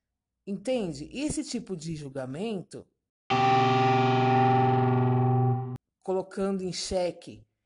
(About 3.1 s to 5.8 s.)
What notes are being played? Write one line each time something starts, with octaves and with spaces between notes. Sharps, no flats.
B2 G4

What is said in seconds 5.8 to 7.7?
colocando em xeque